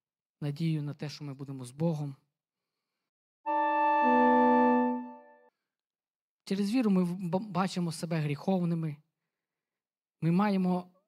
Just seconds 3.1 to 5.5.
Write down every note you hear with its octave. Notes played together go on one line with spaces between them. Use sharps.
D#4 D5 A5
B3